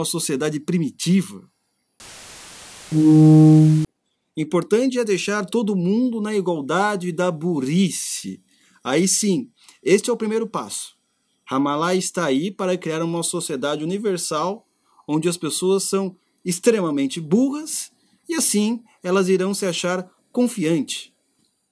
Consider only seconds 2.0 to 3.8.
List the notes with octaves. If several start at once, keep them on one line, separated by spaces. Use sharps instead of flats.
D#3